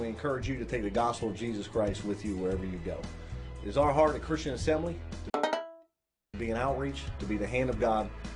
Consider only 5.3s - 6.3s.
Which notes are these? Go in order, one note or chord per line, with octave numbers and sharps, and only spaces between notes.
D3
D#4
E4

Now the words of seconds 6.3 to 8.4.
be an outreach, to be the hand of God